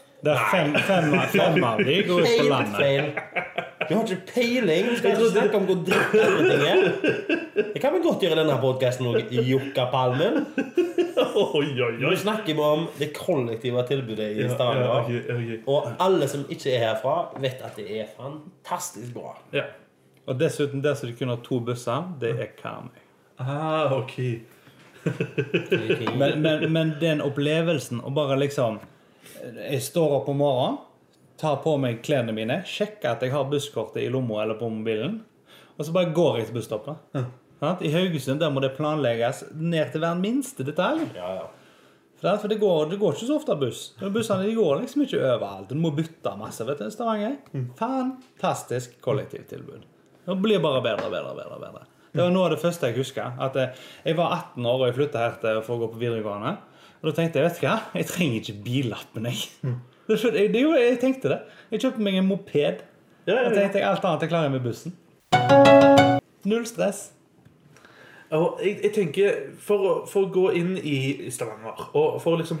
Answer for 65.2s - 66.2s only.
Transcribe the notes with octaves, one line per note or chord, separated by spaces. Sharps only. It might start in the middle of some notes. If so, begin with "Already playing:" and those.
B2 F#5
C#4
C#4 E5
C#4
B2 F#5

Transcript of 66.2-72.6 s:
Null stress. Og jeg, jeg tenker, for for å gå inn i Stavanger, og for å liksom